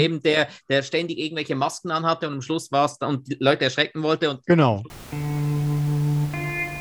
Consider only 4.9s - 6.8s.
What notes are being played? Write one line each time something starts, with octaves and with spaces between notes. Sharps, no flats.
D3
F4